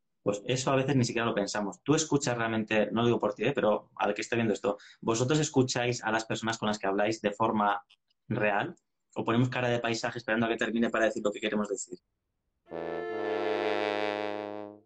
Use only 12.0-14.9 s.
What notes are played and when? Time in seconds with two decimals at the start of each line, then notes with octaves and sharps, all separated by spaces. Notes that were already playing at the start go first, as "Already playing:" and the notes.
12.71 E2 F4 A4
13.11 G#2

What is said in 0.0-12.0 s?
Pues eso a veces ni siquiera lo pensamos. Tú escuchas realmente, no digo por ti, ¿eh? pero al que esté viendo esto, ¿vosotros escucháis a las personas con las que habláis de forma real? O ponemos cara de paisaje esperando a que termine para decir lo que queremos decir.